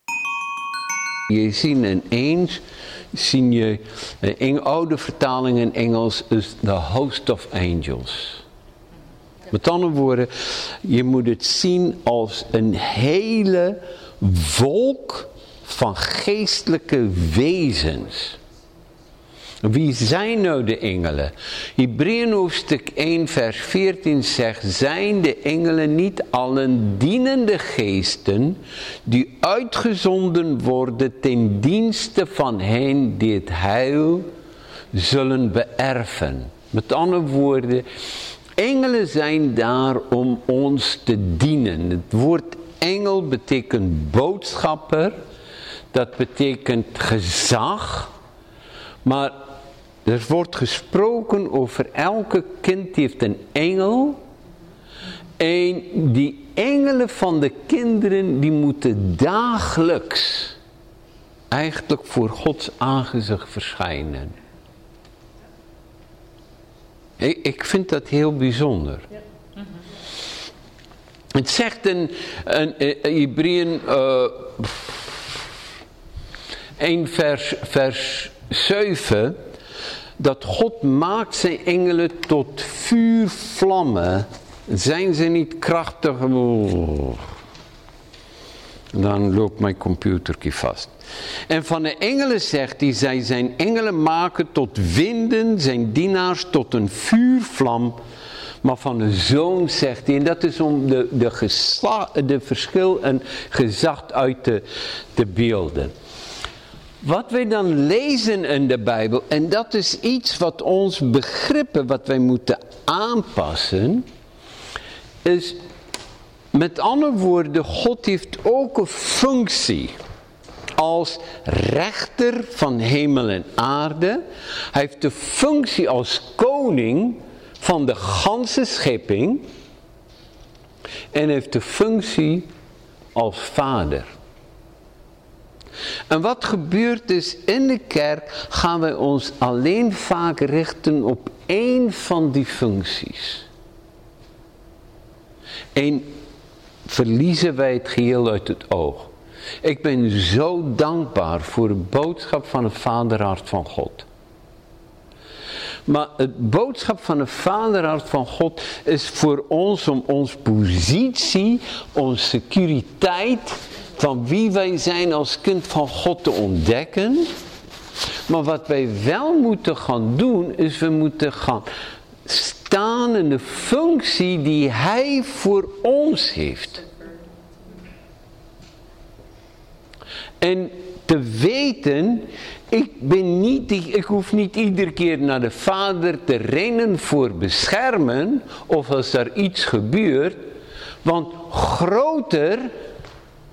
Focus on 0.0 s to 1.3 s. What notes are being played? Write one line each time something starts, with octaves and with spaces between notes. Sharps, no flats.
A#5 D#7
C#6
C#6
C#6
F#6
A#5 C#7
F#6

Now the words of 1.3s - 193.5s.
je ziet ineens, zie je, in oude vertaling in Engels is the host of angels. Met andere woorden, je moet het zien als een hele volk van geestelijke wezens. Wie zijn nou de engelen? Hebreeën hoofdstuk 1 vers 14 zegt, zijn de engelen niet allen dienende geesten die uitgezonden worden ten dienste van hen die het heil zullen beërven. Met andere woorden, engelen zijn daar om ons te dienen. Het woord engel betekent boodschapper, dat betekent gezag, maar er wordt gesproken over elke kind die heeft een engel. En die engelen van de kinderen, die moeten dagelijks eigenlijk voor Gods aangezicht verschijnen. Ik, ik vind dat heel bijzonder. Het zegt in, in, in Hebreeën uh, 1 vers, vers 7 dat God maakt zijn engelen tot vuurvlammen. Zijn ze niet krachtig? Dan loopt mijn computertje vast. En van de engelen zegt hij, zij zijn engelen maken tot winden, zijn dienaars tot een vuurvlam. Maar van de zoon zegt hij, en dat is om de, de, verschil en gezag uit te beelden. Wat wij dan lezen in de Bijbel, en dat is iets wat ons begrippen, wat wij moeten aanpassen, is met andere woorden, God heeft ook een functie als rechter van hemel en aarde. Hij heeft de functie als koning van de ganse schepping. En heeft de functie als vader. En wat gebeurt dus in de kerk, gaan wij ons alleen vaak richten op één van die functies. En verliezen wij het geheel uit het oog. Ik ben zo dankbaar voor de boodschap van het vaderhart van God. Maar het boodschap van het vaderhart van God is voor ons om onze positie, onze securiteit van wie wij zijn als kind van God te ontdekken. Maar wat wij wel moeten gaan doen, is we moeten gaan staan in de functie die Hij voor ons heeft. En te weten, ik, ben niet, ik hoef niet iedere keer naar de Vader te rennen voor beschermen, of als er iets gebeurt, want groter